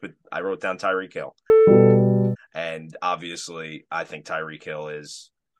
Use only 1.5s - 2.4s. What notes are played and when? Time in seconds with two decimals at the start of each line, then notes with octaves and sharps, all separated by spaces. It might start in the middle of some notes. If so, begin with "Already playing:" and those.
Already playing: A4
1.67 B2 G3